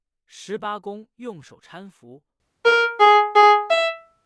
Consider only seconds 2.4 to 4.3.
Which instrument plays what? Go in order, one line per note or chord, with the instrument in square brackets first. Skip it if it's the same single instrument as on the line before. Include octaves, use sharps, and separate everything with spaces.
[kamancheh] A#4
G#4
G#4
E5